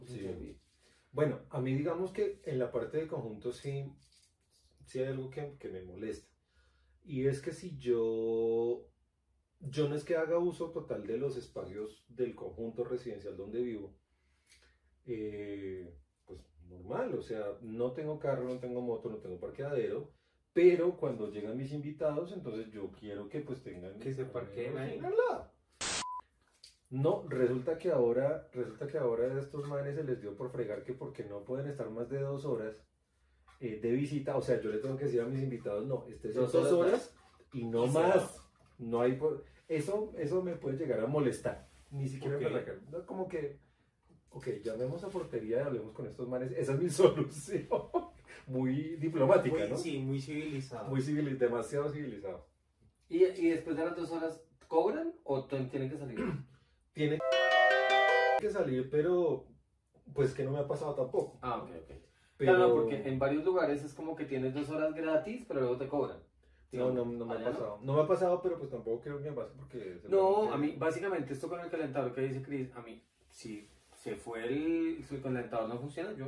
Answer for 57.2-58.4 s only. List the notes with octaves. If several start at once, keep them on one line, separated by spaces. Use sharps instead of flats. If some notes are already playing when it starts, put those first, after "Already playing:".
Already playing: C5 E5
F#4
D#5
F#4
G4
G4
B4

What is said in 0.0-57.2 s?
sin Sí. servir. Bueno, a mí digamos que en la parte del conjunto sí, sí hay algo que, que me molesta. Y es que si yo, yo no es que haga uso total de los espacios del conjunto residencial donde vivo, eh, pues normal, o sea, no tengo carro, no tengo moto, no tengo parqueadero, pero cuando llegan mis invitados, entonces yo quiero que pues tengan Que se parqueen ahí. No, resulta que ahora, resulta que ahora a estos manes se les dio por fregar que porque no pueden estar más de dos horas eh, de visita, o sea, yo le tengo que decir a mis invitados, no, son Dos dos horas y no más. No hay por- eso, eso me puede llegar a molestar. Ni siquiera Ok. me como que, ok, llamemos a portería y hablemos con estos manes. Esa es mi solución. Muy diplomática, Muy- ¿no? Sí, muy civilizado. Muy civil, demasiado civilizado. ¿Y, y después de las dos horas cobran o tienen que salir? Tiene